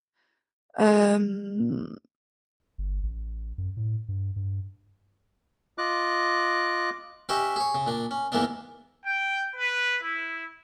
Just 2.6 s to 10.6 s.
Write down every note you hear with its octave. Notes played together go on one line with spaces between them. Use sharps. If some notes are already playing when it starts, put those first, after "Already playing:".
G1
A1
F#2
A2
G2
G2
F4 D#5 D6 F#6
C#4 G4 B4 C#5 D#5 E5
G#4 C#5
C#3
A#2 D4
C#4
E2 G#2 E3 A#3 B3 D4
G5
B4
E4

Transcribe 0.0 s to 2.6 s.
Euh,